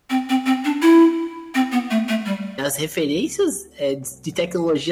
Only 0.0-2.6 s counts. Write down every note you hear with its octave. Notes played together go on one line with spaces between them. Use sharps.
C4
C4
C4
D4
E4
C4
B3
A3
A3
G3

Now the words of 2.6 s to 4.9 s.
as referências é, de tecnologia